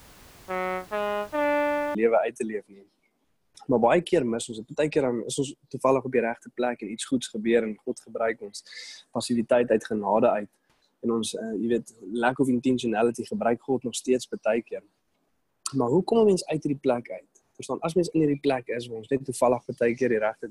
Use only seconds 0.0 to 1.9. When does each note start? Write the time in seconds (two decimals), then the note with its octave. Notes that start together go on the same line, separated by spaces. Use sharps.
0.49 F#3
0.92 G#3
1.34 D4